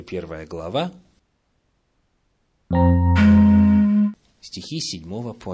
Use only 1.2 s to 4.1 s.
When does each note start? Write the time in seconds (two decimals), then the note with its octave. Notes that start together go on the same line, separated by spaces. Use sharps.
2.71 F2 C4 A#5
3.17 G#3